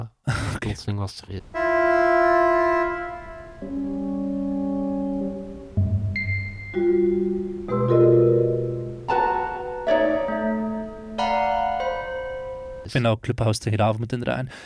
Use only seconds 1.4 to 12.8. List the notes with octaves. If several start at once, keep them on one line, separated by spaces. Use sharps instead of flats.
E4 F4 E5
G3 C#4
G2
C7
G3 F4 F#4
B2 G#3 G4 B4 C6 E6
F4 F#4 A4 A#4 D5 D#5
F#4 B4 A5 A#5
D#4 C#5 D5 E5
A3
D5 F5 F#5 A#5 B5
C5 B5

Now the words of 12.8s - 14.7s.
Ik vind ook Clubhouse te graven moeten draaien.